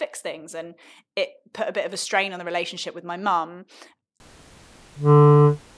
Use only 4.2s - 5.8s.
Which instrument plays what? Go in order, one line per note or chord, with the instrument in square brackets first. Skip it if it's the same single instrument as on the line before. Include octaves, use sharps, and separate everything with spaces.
[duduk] D3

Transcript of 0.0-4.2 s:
fix things, and it put a bit of a strain on the relationship with my mum.